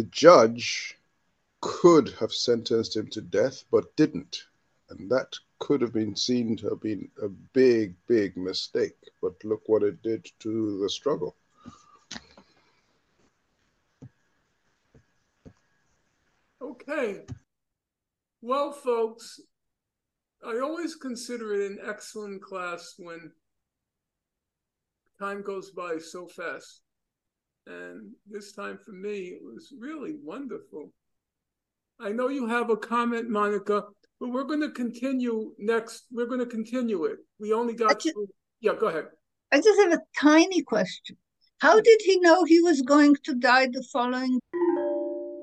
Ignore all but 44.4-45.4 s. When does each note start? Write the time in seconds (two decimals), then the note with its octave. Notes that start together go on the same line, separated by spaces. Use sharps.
44.53 F4
44.61 E4
44.69 D4
44.76 D5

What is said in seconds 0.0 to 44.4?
judge could have sentenced him to death, but didn't. And that could have been seen to have been a big, big mistake. But look what it did to the struggle. Okay. Well, folks, I always consider it an excellent class when time goes by so fast. And this time for me, it was really wonderful. I know you have a comment, Monica, but we're going to continue next. We're going to continue it. We only got just. Yeah, go ahead. I just have a tiny question. How did he know he was going to die the following